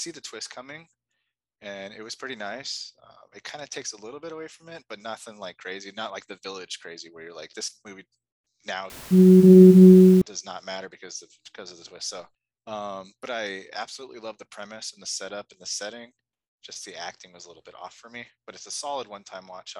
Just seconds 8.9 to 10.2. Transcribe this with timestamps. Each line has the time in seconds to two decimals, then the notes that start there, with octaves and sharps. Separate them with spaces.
9.12 F#3
9.43 F#3
9.74 F#3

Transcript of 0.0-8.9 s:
see the twist coming and it was pretty nice. Uh, it kind of takes a little bit away from it, but nothing like crazy. Not like the village crazy where you're like, this movie now